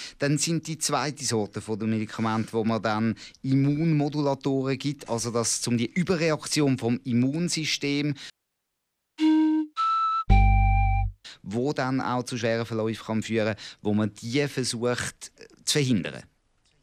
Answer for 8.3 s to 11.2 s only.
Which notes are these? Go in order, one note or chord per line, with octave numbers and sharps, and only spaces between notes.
D#4
E6
G1 G5